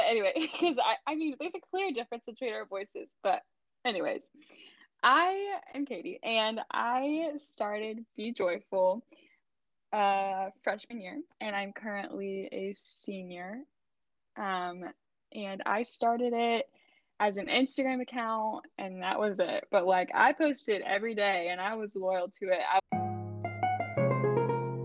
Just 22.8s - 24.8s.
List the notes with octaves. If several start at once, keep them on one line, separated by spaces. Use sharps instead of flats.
G#2 F3 G#3 F#5
F5
F#5
F5
C3 F3 G#3 C#5
C5
G#4
A#4
A#4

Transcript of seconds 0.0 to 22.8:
anyway, because I I mean there's a clear difference between our voices, but anyways, I am Katie and I started Bee Joyful uh freshman year and I'm currently a senior. Um, and I started it as an Instagram account and that was it. But like I posted every day and I was loyal to it. I